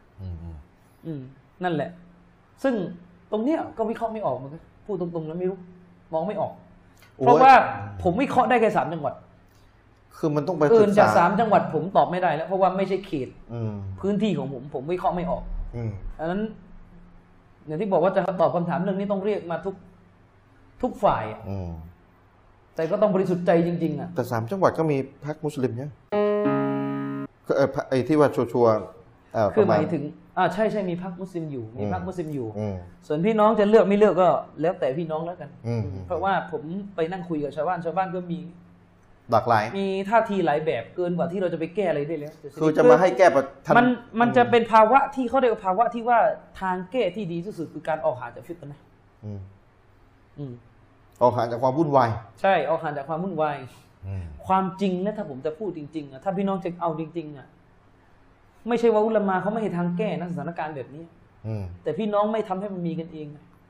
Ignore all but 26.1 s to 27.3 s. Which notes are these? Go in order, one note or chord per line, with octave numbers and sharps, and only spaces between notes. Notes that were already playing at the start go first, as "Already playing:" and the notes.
G#3
C#3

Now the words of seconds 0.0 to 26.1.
อืมอืมอืมนั่นแหละซึ่งตรงเนี้ยก็วิเคราะห์ไม่ออกเหมือนกันพูดตรงๆแล้วไม่รู้มองไม่ออกเพราะว่าผมวิเคราะห์ได้แค่สามจังหวัดคือมันต้องไปอื่นศึจากษสามจังหวัดผมตอบไม่ได้แล้ว เพราะว่าไม่ใช่เขตอืมพื้นที่ของผมผมวิเคราะห์ไม่ออกอืมอันนั้นอย่างที่บอกว่าจะตอบคำถามเรื่องนี้ต้องเรียกมาทุกทุกฝ่ายอะอืมแต่ก็ต้องบริสุทธิ์ใจจริง ๆอะแต่สามจังหวัดก็มีพรรคมุสลิมเนี่ย